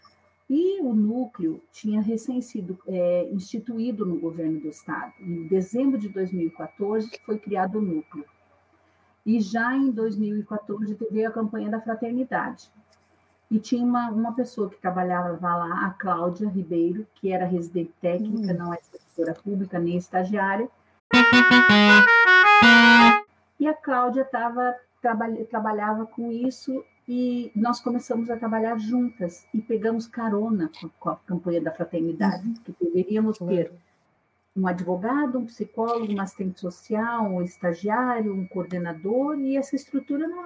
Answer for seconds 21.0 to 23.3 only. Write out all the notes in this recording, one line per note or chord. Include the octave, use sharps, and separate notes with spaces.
B3 A#4
B3 F#4
B3 F#4
G#3
B4
A#4
F#4
G#4
A#3 B4
B4
G#4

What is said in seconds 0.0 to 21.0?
E o núcleo tinha recém sido é, instituído no governo do estado. Em dezembro de 2014 foi criado o núcleo. E já em 2014 teve a campanha da fraternidade. E tinha uma, uma pessoa que trabalhava lá, a Cláudia Ribeiro, que era residente técnica, hum. não é servidora pública nem estagiária.